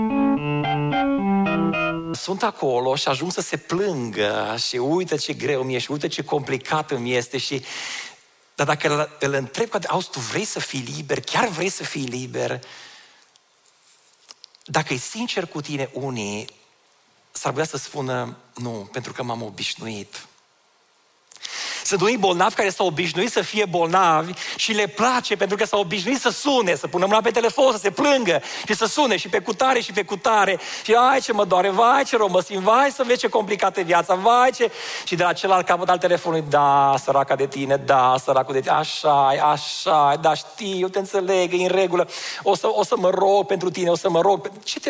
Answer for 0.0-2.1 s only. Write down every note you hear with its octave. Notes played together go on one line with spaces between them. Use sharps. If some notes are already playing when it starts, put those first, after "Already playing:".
Already playing: A3
C#4
D3
D3 F5 G5
C#4 F5 G5
G3
E3 D#5 F5
E3 D#5 F5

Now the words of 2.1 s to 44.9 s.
sunt acolo și ajung să se plângă și uită ce greu mi-e și uită ce complicat îmi este și dar dacă îl, îl întreb, auzi, tu vrei să fii liber, chiar vrei să fii liber, dacă e sincer cu tine unii, s-ar putea să spună, nu, pentru că m-am obișnuit. Sunt unii bolnavi care s-au obișnuit să fie bolnavi și le place pentru că s-au obișnuit să sune, să pună mâna pe telefon, să se plângă și să sune și pe cutare și pe cutare. Și ai ce mă doare, vai ce rău mă simt, vai să vezi ce complicată viața, vai ce... Și de la celălalt capăt al telefonului, da, săraca de tine, da, săracul de tine, așa așa da, știu, te înțeleg, e în regulă, o să, o să mă rog pentru tine, o să mă rog. Ce te